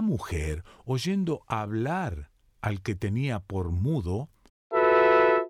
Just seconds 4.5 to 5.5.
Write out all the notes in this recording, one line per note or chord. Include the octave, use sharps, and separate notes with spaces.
F4 F#4 A4 B4 E5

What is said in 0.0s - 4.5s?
mujer, oyendo hablar al que tenía por mudo,